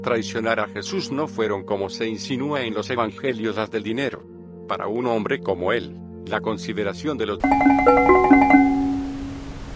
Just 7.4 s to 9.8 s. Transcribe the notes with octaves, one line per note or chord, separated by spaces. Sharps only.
C#4 F#5
G#5
F#5
C#4 G#5
F#5
B4 G#5
F#5
F#4 G#5
F#5
G#5
C#4 F#5
G#5
C#4 F#5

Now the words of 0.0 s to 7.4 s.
traicionar a Jesús no fueron como se insinúa en los evangelios las del dinero. Para un hombre como él, la consideración de los